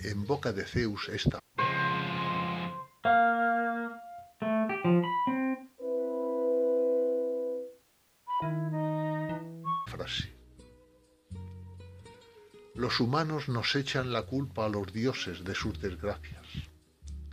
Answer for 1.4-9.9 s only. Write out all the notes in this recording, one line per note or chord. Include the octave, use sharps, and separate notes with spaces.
F2 C#3 G#3 C5
A#3 F5
A3
G4
F3
B5
C4
C4 E4 B4
B5
D#3 E4
D#4
E3
C#6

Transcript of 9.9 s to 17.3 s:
frase. Los humanos nos echan la culpa a los dioses de sus desgracias,